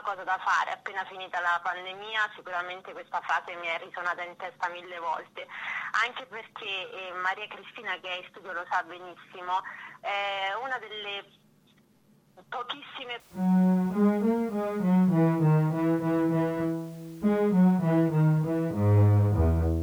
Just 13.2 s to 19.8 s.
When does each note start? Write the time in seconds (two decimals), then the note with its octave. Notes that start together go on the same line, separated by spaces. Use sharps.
13.33 F#3
13.94 G#3
14.23 A#3
14.54 G#3
14.83 F#3
15.13 E3
15.43 D#3
15.73 E3
16.03 E3
16.33 E3
17.23 G#3
17.54 F#3
17.83 E3
18.12 D#3
18.44 E3
18.73 G#2
19.33 E2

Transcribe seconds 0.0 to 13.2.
cosa da fare appena finita la pandemia, sicuramente questa frase mi è risuonata in testa mille volte, anche perché eh, Maria Cristina che è in studio lo sa benissimo, è una delle pochissime,